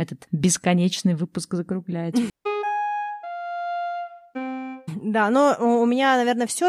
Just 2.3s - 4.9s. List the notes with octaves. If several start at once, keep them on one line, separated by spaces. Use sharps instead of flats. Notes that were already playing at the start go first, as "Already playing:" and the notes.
G#4
G#5
F5
C4